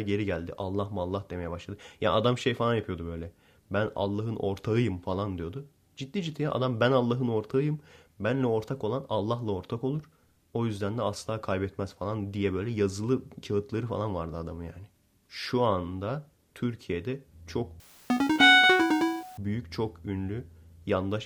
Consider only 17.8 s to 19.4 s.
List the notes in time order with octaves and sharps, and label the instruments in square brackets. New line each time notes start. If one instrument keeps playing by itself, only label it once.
[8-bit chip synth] B3
C#4
D#4
[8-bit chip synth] C#4 [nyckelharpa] F#5
[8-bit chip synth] F#4
E4
D#4
E4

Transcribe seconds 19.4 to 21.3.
büyük, çok ünlü yandaş